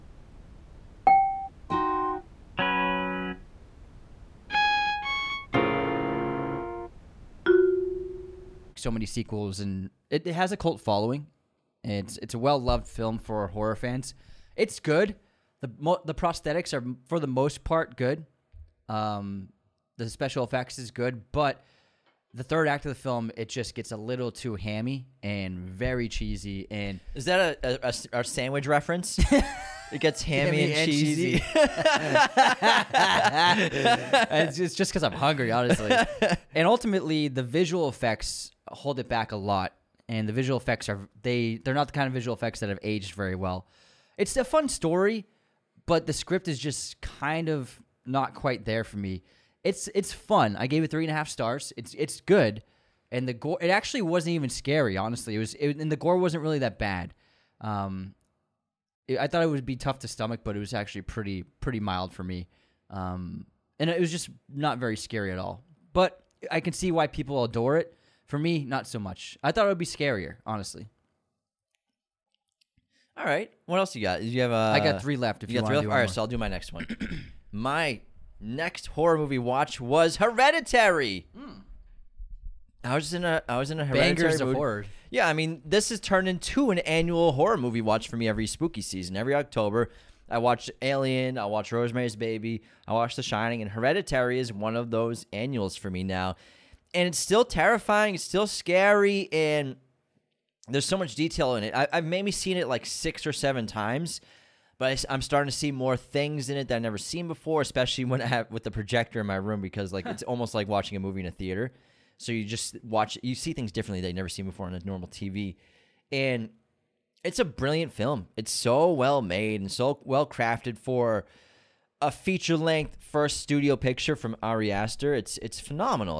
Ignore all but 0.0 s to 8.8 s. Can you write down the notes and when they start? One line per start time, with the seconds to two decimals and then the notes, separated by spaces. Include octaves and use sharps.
1.07 G5
1.70 D#4 F#4 G5 C6
2.59 F#3 C#4 B4
4.51 G#5
5.04 C#6
5.54 F1 A2 C#3 F3 F4 A#4
7.46 F4 F#4